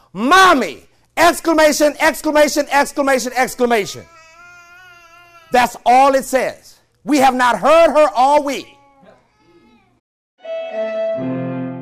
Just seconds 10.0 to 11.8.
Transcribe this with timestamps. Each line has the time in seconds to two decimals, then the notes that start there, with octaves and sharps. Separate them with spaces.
10.40 E5 F#5
10.71 A3 E5
11.15 C3 F3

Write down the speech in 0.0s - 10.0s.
Mommy! Exclamation, exclamation, exclamation, exclamation. That's all it says. We have not heard her all week.